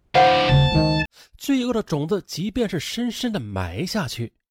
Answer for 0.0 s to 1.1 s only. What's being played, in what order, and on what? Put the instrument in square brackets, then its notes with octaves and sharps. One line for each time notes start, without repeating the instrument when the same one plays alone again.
[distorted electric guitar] E3 D4 [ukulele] C5 F5 F#5
[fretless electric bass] D#1 C#3 A#3 [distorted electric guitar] A5
[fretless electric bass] C#2 D#3